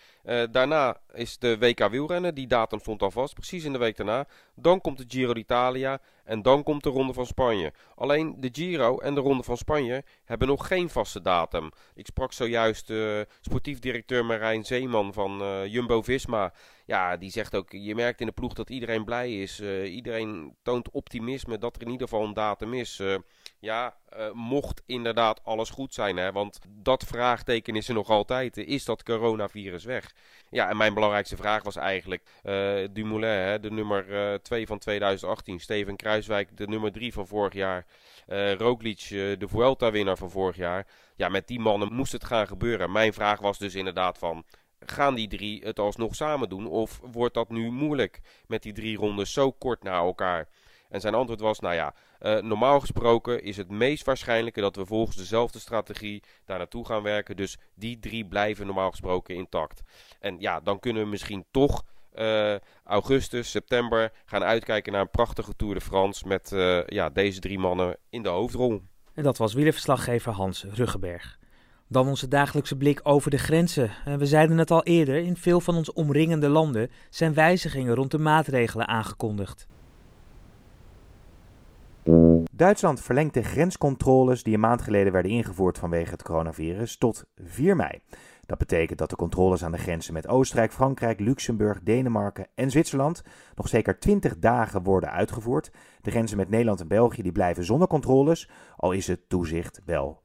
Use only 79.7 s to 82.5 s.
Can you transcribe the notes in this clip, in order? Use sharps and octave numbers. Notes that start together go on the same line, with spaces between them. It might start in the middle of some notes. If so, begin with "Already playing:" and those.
E2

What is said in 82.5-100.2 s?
Duitsland verlengt de grenscontroles die een maand geleden werden ingevoerd vanwege het coronavirus tot 4 mei. Dat betekent dat de controles aan de grenzen met Oostenrijk, Frankrijk, Luxemburg, Denemarken en Zwitserland nog zeker 20 dagen worden uitgevoerd. De grenzen met Nederland en België die blijven zonder controles, al is het toezicht wel